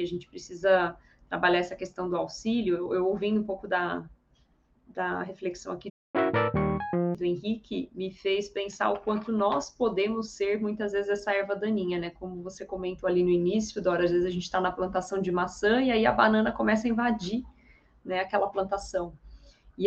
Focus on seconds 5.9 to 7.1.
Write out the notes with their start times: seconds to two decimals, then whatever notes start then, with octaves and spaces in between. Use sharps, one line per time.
6.15 C#4 E4 F#4 A#4 E5
6.33 A2 A#4 B4 D5 A5 E6
6.54 D#2 G3 C#6
6.80 G#5
6.93 F3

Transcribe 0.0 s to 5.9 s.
a gente precisa trabalhar essa questão do auxílio. Eu, eu ouvindo um pouco da, da reflexão aqui